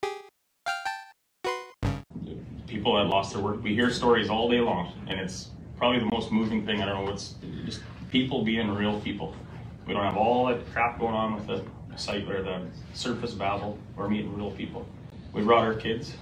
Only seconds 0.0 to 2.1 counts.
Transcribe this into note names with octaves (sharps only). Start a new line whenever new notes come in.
G4 G#4
F5 G5 F6
G5 A5
F#4 B4 C6
G#1 G2 C#3